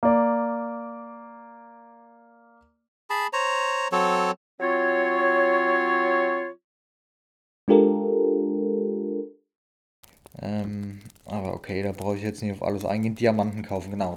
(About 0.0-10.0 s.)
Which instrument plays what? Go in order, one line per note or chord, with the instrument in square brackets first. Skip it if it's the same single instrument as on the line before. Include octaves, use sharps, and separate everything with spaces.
[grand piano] A#3 D5
[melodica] G#4 A5 B5
C5 C#5 A#5
F#3 C4 A4 C#5
[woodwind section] F#3 C4 F4 C#5
[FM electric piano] G#3 D4 F4 G4 A4 A#4